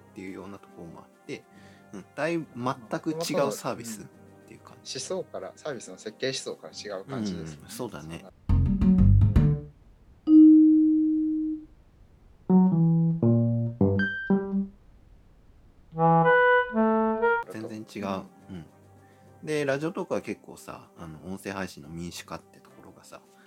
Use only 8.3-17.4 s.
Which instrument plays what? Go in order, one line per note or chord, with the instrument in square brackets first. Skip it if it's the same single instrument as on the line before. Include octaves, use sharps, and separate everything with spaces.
[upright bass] F1
G3
F#3
G1
G#2
D3
[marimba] D#4
[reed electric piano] F#3
E3
A#2
G2
G6
G3
[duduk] E3
B4
A3
A#4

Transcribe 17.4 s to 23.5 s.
全然違う、うん。でラジオトークは結構さあの音声配信の民主化ってところがさ